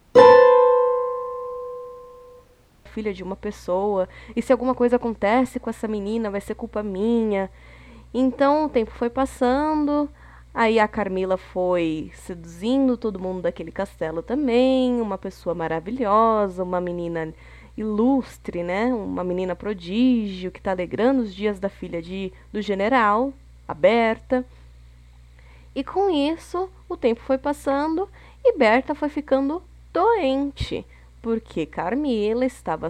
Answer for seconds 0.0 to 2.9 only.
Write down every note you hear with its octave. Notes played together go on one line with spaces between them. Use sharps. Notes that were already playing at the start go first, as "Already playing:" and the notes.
B4 C5 A5